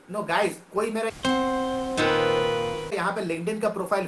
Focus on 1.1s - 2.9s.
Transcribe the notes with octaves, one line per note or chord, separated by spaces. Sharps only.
C4 C5 F#5
A#2 D#3 B3 C4 F4 A#4 B4